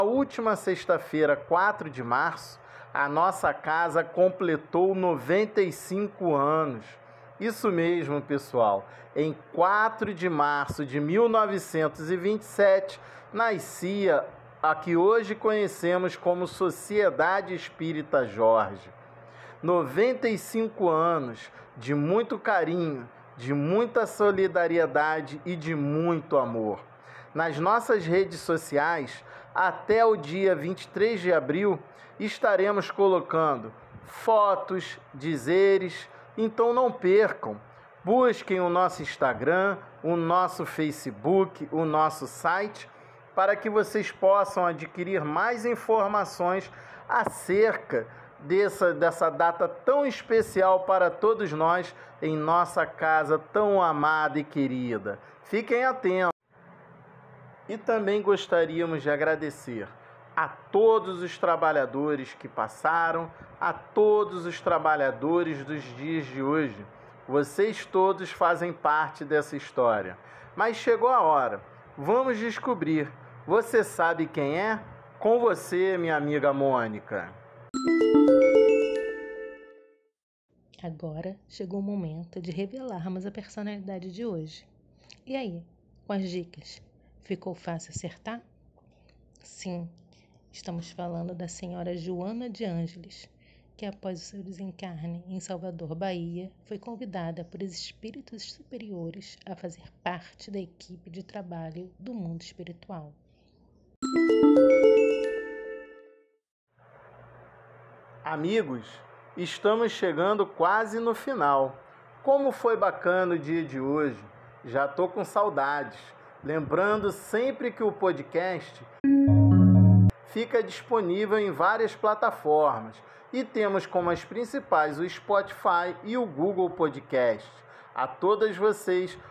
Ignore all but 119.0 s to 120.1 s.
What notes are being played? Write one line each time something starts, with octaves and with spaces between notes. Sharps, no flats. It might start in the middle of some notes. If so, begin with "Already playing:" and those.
C#4
G#2
F#3
G#2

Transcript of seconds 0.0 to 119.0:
última sexta-feira, 4 de março, a nossa casa completou 95 anos. Isso mesmo, pessoal. Em 4 de março de 1927, nascia a que hoje conhecemos como Sociedade Espírita Jorge. 95 anos de muito carinho, de muita solidariedade e de muito amor. Nas nossas redes sociais, até o dia 23 de abril, estaremos colocando fotos, dizeres, então não percam. Busquem o nosso Instagram, o nosso Facebook, o nosso site, para que vocês possam adquirir mais informações acerca dessa, dessa data tão especial para todos nós em nossa casa tão amada e querida. Fiquem atentos. E também gostaríamos de agradecer a todos os trabalhadores que passaram, a todos os trabalhadores dos dias de hoje. Vocês todos fazem parte dessa história. Mas chegou a hora. Vamos descobrir. Você sabe quem é? Com você, minha amiga Mônica. Agora chegou o momento de revelarmos a personalidade de hoje. E aí, com as dicas, ficou fácil acertar? Sim, estamos falando da senhora Joana de Ângeles, que após o seu desencarne em Salvador, Bahia, foi convidada por espíritos superiores a fazer parte da equipe de trabalho do mundo espiritual. Amigos, estamos chegando quase no final. Como foi bacana o dia de hoje. Já tô com saudades. Lembrando sempre que o podcast